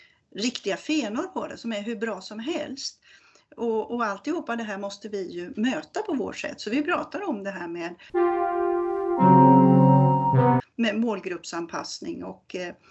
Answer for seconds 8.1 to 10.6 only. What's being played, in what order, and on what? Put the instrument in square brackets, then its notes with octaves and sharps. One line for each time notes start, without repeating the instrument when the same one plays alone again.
[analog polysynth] F4 G4
[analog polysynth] C#3 F#3 C4 [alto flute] A#5
[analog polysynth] C3 B3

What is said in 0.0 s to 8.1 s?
riktiga fenor på det, som är hur bra som helst. Och, och alltihopa det här måste vi ju möta på vårt sätt. Så vi pratar om det här med,